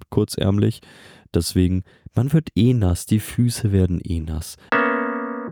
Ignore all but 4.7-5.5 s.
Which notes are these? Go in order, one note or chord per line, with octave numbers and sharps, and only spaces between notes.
A#3 B3 C#4 E5